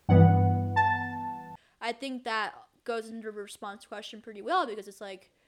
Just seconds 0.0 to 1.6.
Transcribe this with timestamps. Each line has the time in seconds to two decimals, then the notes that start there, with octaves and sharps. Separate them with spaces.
0.09 G2 E3 B3 F#5
0.76 A5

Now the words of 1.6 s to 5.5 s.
I think that goes into the response question pretty well because it's like,